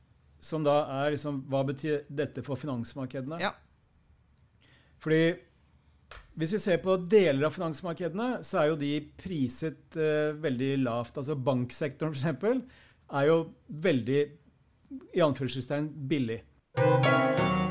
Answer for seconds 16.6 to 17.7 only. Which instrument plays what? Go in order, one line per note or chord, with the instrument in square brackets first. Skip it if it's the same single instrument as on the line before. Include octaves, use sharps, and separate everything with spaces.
[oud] C3 [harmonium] D#3 B4 C5
[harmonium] D#3 C4 [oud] C#4 E5
[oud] D#2 F#3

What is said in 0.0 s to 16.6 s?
Som da er liksom Hva betyr dette for finansmarkedene? Ja. Fordi hvis vi ser på deler av finansmarkedene, så er jo de priset uh, veldig lavt. Altså banksektoren, f.eks er jo veldig i anførselstegn billig.